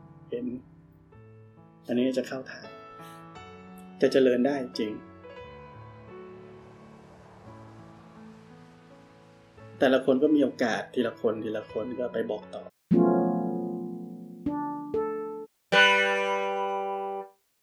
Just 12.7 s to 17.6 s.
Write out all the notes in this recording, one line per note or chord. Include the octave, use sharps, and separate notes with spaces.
F3 F#3 A3 B3 C#4 F4
D4
A4
G3 B4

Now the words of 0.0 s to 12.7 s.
เห็นอันนี้จะเข้าทางจะเจริญได้จริงแต่ละคนก็มีโอกาสทีละคนทีละคนก็ไปบอกต่อ